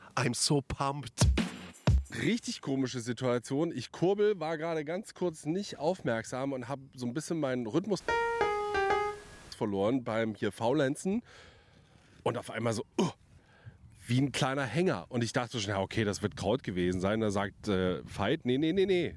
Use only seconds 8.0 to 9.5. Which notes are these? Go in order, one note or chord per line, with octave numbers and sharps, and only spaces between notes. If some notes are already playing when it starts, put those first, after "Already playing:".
A#4
G#4
G4
G#4